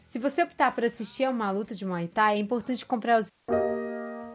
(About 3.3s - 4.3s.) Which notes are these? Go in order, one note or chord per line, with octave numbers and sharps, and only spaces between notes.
A#3 G4 D#5